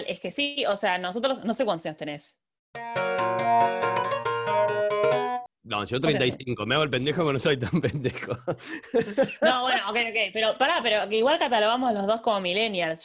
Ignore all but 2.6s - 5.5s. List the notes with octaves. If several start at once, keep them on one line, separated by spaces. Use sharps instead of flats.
A#3
F#3 A#4
A#2
A#3
F#3
A#2 A#4
B4
A#2
C#5
A#2 A#4
G#3
G#3
G#3
A#4
B3 G#4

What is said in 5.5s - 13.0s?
No, yo 35, me hago el pendejo pero no soy tan pendejo. No, bueno, ok, ok, pero pará, pero que igual catalogamos los dos como millennials.